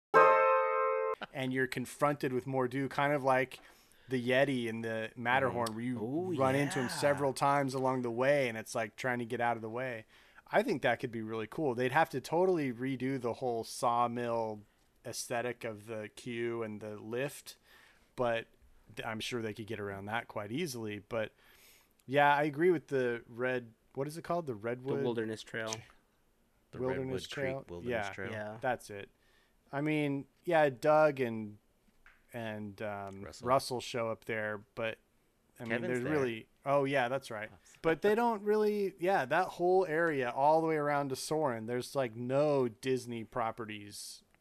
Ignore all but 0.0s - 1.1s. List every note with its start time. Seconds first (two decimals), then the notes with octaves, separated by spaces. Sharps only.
0.14 A4 C5 D#5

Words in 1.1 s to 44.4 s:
and you're confronted with Mor'du, kind of like the Yeti in the Matterhorn, where you Oh, run into him several times along the way, and it's like trying to get out of the way. I think that could be really cool. They'd have to totally redo the whole sawmill aesthetic of the queue and the lift, but I'm sure they could get around that quite easily. But yeah, I agree with the red. What is it called? The The redwood Wilderness Trail. the Wilderness Redwood Trail. Creek Wilderness yeah, Trail. Yeah. that's it. I mean, yeah, Doug and and um, Russell. Russell. show up there, but I mean, there's there. really. Oh yeah, that's right. But they don't really. Yeah, that whole area all the way around to Soarin'. There's like no Disney properties